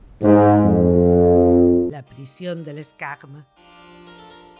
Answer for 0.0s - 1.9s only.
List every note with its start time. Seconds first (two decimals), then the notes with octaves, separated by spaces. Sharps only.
0.22 G#2
0.63 F2